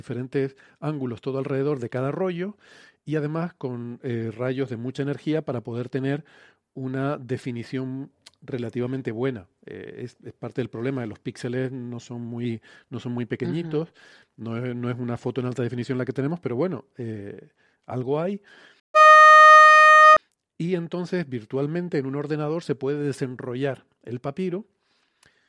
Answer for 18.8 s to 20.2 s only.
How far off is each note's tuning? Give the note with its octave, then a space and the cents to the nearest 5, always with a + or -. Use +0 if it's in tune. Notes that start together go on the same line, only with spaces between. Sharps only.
D#5 -15